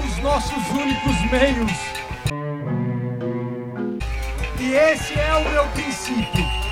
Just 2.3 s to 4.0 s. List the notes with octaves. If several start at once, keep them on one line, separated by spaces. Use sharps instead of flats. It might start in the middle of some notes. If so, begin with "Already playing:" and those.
Already playing: D3
B2 D3 F#3 A#3
B2 A#3 F4 B4 D#5
G#3 B3 F4 G#4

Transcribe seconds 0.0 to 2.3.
os nossos únicos meios.